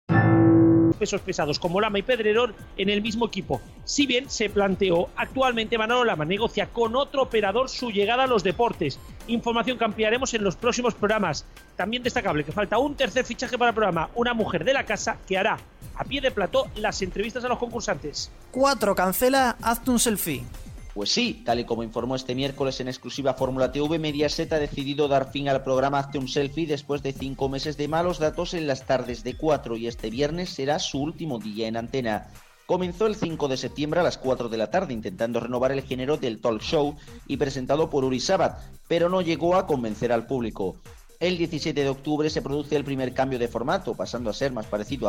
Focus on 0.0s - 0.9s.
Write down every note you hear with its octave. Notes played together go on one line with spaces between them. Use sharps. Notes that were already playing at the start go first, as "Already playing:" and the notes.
E1 A1 C3 A6